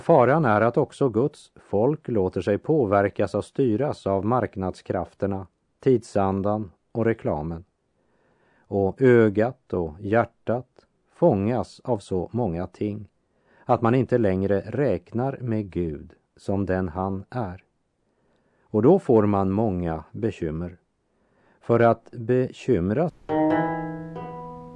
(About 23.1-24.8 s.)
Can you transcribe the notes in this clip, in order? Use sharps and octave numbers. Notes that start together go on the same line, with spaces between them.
D#3
E3
B3